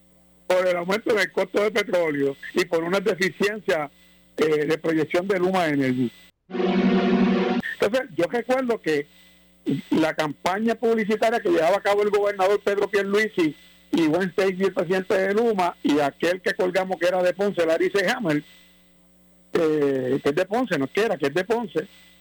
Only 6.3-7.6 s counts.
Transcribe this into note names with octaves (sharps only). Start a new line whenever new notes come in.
F#3 G3 A#3 B3 F4 F#4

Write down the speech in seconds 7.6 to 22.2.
Entonces, yo recuerdo que la campaña publicitaria que llevaba a cabo el gobernador Pedro Pierluisi y Gwen Stacy, el presidente de Luma, y aquel que colgamos que era de Ponce, Larry C. Hammer, eh, que es de Ponce, no quiera, que es de Ponce,